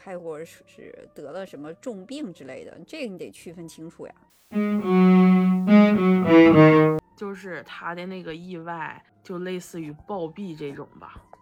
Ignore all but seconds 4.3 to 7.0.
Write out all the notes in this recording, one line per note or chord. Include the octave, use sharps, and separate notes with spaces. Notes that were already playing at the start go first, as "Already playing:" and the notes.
G#3
F#3
G#3
F#3
E3
D#3